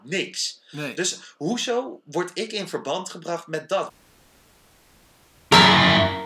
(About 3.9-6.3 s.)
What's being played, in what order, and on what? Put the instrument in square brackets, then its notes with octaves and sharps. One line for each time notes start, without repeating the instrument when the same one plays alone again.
[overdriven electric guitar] F#2 E4 [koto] A#4 E5 A5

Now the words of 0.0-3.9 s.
Niks. Nee. Dus hoezo word ik in verband gebracht met dat?